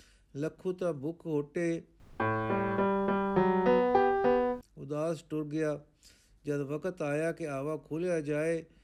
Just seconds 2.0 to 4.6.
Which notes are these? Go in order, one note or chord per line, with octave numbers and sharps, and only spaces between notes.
A2
G3
G3
G3
F#3
B3
G4
B3